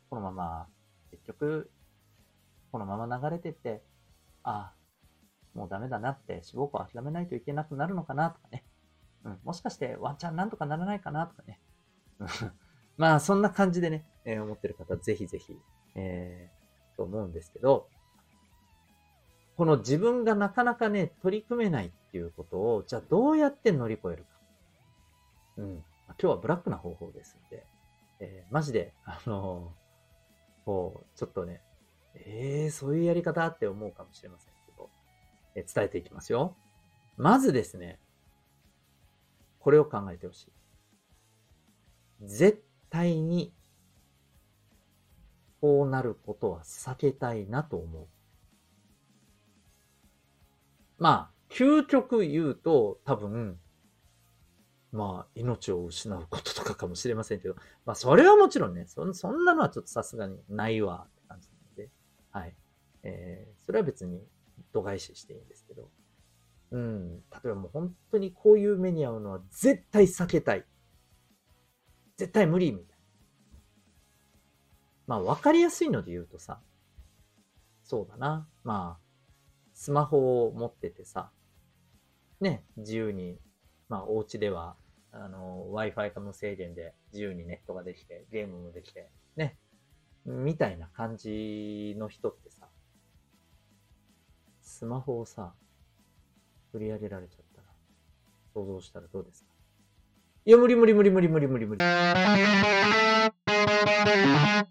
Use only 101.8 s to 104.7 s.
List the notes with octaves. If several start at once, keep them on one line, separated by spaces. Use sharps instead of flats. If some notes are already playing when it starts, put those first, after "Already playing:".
Already playing: F3
F#3
G#3
G3
G#3
G3
G#3
G3
G#3
A3
G#3
G#3
G#3
G#3
G3
C#3
D3
G#3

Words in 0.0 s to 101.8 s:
このまま、結局、このまま流れてって、ああ、もうダメだなって、志望校諦めないといけなくなるのかなとかね。うん、もしかしてワンチャンなんとかならないかなとかね。まあ、そんな感じでね、えー、思ってる方、ぜひぜひ、えー、と思うんですけど、この自分がなかなかね、取り組めないっていうことを、じゃあどうやって乗り越えるか。うん。今日はブラックな方法ですんで、えー、マジで、あのー、こう、ちょっとね、ええー、そういうやり方って思うかもしれません。伝えていきますよ。まずですね、これを考えてほしい。絶対に、こうなることは避けたいなと思う。まあ、究極言うと、多分、まあ、命を失うこととかかもしれませんけど、まあ、それはもちろんね、そそんなのはちょっとさすがにないわって感じなので、はい。えー、それは別に度外視していいんですけど。うん。例えばもう本当にこういう目に遭うのは絶対避けたい。絶対無理みたいな。まあわかりやすいので言うとさ、そうだな。まあ、スマホを持っててさ、ね、自由に、まあお家では、あの、Wi-Fi が無制限で自由にネットができて、ゲームもできて、ね、みたいな感じの人ってさ、スマホをさ、振り上げられちゃったら、想像したらどうですか？いや、無理無理無理無理無理無理無理。